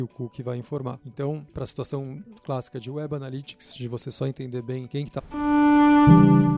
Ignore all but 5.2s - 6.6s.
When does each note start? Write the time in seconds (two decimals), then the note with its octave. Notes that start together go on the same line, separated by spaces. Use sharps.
5.37 D4
6.07 C#3 E3 G3